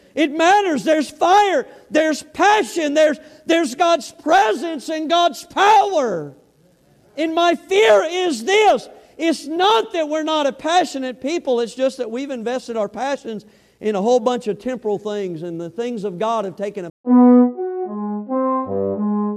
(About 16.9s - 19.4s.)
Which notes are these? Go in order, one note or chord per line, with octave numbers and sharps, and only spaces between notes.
B3
F#4
G#3
C4
G2
G#3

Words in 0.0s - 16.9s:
It matters. There's fire. There's passion. There's, there's God's presence and God's power. And my fear is this it's not that we're not a passionate people, it's just that we've invested our passions in a whole bunch of temporal things, and the things of God have taken a